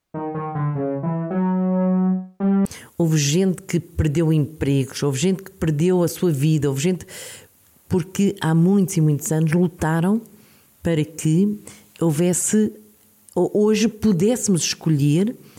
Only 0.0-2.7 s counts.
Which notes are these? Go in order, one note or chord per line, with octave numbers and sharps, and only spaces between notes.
D#3
D#3
D3
C#3
E3
F#3
G3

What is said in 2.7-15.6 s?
houve gente que perdeu empregos, houve gente que perdeu a sua vida, houve gente. Porque há muitos e muitos anos lutaram para que houvesse hoje pudéssemos escolher